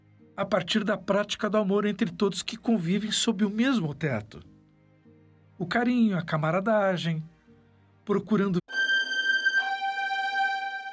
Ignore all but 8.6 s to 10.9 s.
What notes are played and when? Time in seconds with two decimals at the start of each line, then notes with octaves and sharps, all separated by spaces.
8.72 G6
9.63 G5